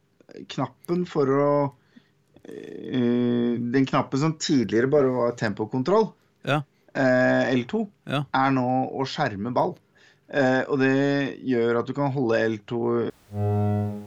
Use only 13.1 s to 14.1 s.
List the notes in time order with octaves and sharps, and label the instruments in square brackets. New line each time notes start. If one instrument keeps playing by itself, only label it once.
[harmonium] G#2